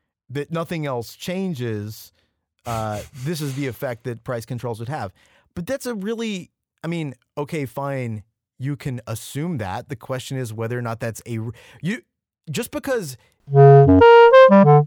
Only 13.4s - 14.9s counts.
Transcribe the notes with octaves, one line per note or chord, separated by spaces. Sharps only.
C#3
F#2
A#4
C5
G3
D3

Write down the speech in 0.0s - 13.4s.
that nothing else changes. Uh, this is the effect that price controls would have. But that's a really, I mean, okay, fine. You can assume that. The question is whether or not that's a you just because